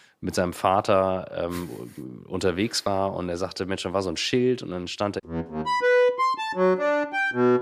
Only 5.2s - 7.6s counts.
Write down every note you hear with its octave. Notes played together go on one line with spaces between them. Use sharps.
E2
D#2
B5
B4
C6
A5
F#3
D4
G5
B2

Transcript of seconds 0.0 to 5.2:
mit seinem Vater ähm, unterwegs war und er sagte, Mensch, da war so ein Schild und dann stand da